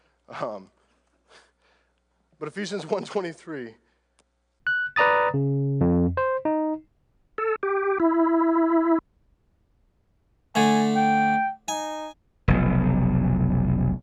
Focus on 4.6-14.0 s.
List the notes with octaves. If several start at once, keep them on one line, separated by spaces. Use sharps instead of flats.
F#6
B4 D5 A#5 D#6 A6
C#3
F2
C5
D#4
A4
G4
E4
D3 A3 G#5
G5
D#4 G#5
F1 B1